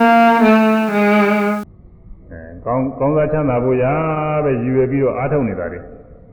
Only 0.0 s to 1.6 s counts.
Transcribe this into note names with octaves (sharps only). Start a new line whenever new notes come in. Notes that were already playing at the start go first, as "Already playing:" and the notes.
Already playing: A#3
A3
G#3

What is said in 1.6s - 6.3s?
ကောင်းကောင်းစားချမ်းသာဖို့ရပဲယူရပြီးတော့အာထုတ်နေတာတွေ